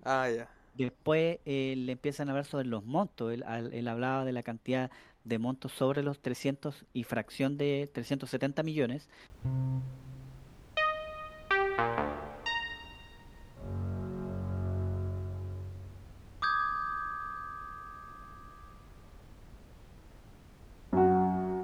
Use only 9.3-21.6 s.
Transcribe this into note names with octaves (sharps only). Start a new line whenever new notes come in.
C3
D#5
G4
A#2
D2
A#5
F#1 F#2
D6 D#6 G6 G#6
F#2 F#4